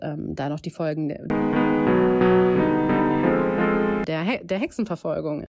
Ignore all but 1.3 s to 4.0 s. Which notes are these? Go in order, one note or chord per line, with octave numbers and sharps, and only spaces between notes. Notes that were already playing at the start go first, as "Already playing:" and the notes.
Already playing: D#3 G#3 B3
D#3 G#3 B3
B2 F#3 B3
B2 F#3 B3
D3 G3 B3 D#4
D3 G3 B3 D#4
F3 G#3 C4 F4 A4
F3 G#3 C4 F4 A4